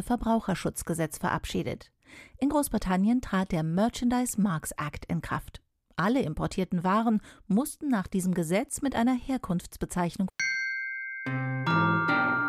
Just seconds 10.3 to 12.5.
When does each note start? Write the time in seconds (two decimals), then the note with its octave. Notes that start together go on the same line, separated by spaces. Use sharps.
10.40 G6 C7 C#7
11.26 C3
11.66 G#2 E3 A#5 D6 F6
12.08 B1 D4 G5 F6